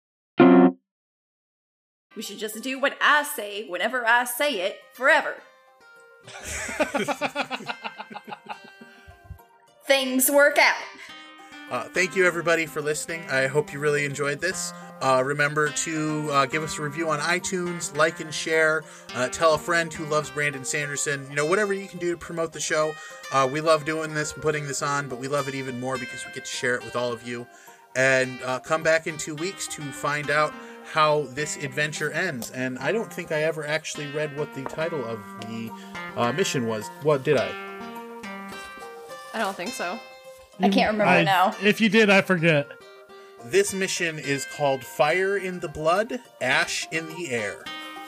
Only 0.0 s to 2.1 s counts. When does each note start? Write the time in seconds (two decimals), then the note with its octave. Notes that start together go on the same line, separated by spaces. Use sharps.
0.40 F#2 D#3 F#3 C4 F4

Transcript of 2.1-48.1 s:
We should just do what I say whenever I say it forever. Things work out. Uh, thank you, everybody, for listening. I hope you really enjoyed this. Uh, remember to uh, give us a review on iTunes, like and share. Uh, tell a friend who loves Brandon Sanderson. You know, whatever you can do to promote the show. Uh, we love doing this and putting this on, but we love it even more because we get to share it with all of you. And uh, come back in two weeks to find out how this adventure ends. And I don't think I ever actually read what the title of the uh, mission was. What did I? I don't think so. I can't remember I- now. If you did, I forget. This mission is called Fire in the Blood, Ash in the Air.